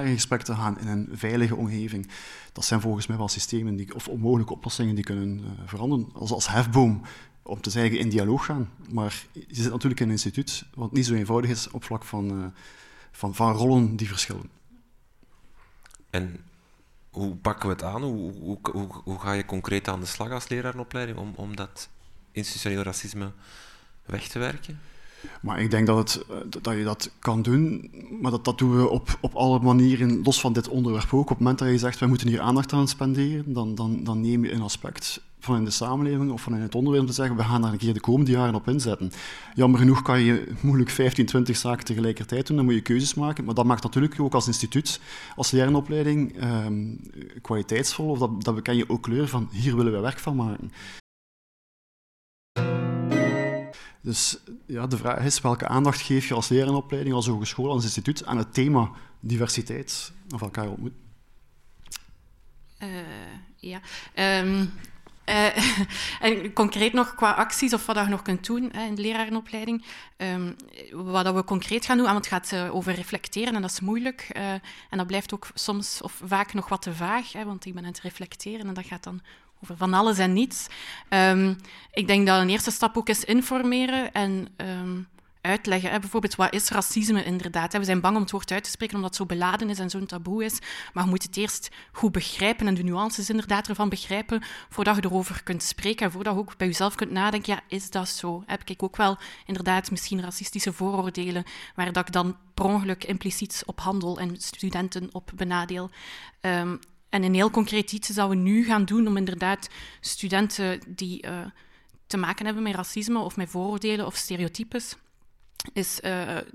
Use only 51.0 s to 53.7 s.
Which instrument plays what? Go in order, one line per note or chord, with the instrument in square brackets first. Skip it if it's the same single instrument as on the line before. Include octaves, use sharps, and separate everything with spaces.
[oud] B2 E3 F3
[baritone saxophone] C#3 [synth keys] D#4 B6 [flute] D#5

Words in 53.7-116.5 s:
Dus ja, de vraag is, welke aandacht geef je als lerarenopleiding, als hogeschool, als instituut aan het thema diversiteit of elkaar ontmoeten? Uh, ja, um, Uh, en concreet nog qua acties of wat je nog kunt doen hè, in de lerarenopleiding. Um, wat we concreet gaan doen, want het gaat uh, over reflecteren en dat is moeilijk. Uh, en dat blijft ook soms of vaak nog wat te vaag, hè, want ik ben aan het reflecteren en dat gaat dan over van alles en niets. Um, ik denk dat een eerste stap ook is informeren en um, uitleggen. Hè. Bijvoorbeeld, wat is racisme inderdaad? We zijn bang om het woord uit te spreken omdat het zo beladen is en zo'n taboe is. Maar je moet het eerst goed begrijpen en de nuances inderdaad ervan begrijpen voordat je erover kunt spreken en voordat je ook bij jezelf kunt nadenken, ja, is dat zo? Heb ik ook wel inderdaad misschien racistische vooroordelen waar dat ik dan per ongeluk impliciet op handel en studenten op benadeel? Um, en een heel concreet iets dat we nu gaan doen om inderdaad studenten die uh, te maken hebben met racisme of met vooroordelen of stereotypes, is, uh,